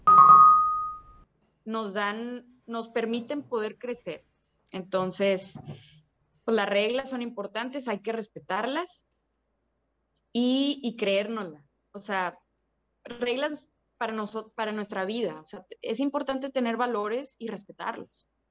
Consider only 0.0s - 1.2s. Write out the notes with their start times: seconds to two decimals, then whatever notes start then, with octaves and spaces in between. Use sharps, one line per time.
0.07 D#6
0.18 C#6
0.29 D#6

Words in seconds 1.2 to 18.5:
nos dan, nos permiten poder crecer. Entonces, pues las reglas son importantes, hay que respetarlas y, y. O sea, reglas para, nosotros, para nuestra vida. O sea, es importante tener valores y respetarlos.